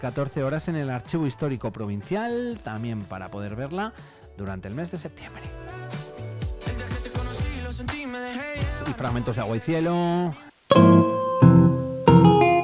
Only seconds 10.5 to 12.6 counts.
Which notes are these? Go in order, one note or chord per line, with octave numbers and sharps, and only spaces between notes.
C#5
G#2 F3 A#3 E4 C5
F2 C3 E3
F2 C3 E3 A#4
G#4
F4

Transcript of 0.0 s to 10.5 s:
14 horas en el Archivo Histórico Provincial, también para poder verla durante el mes de septiembre. Fragmentos de agua y cielo,